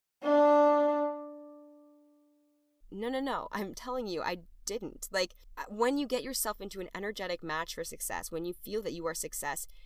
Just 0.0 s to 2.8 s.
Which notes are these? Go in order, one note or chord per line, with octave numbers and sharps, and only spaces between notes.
D4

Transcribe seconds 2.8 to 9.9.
No no no. I'm telling you i didn't. Like uh, when you get yourself into an energetic match for success when you feel that you are success